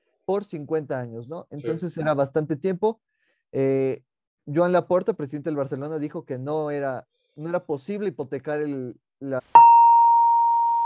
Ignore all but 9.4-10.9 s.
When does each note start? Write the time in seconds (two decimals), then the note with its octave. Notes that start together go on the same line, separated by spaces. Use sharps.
9.55 A#5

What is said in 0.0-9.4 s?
por 50 años, ¿no? Entonces era bastante tiempo. Eh, Joan Laporta, presidente del Barcelona, dijo que no era, no era posible hipotecar el,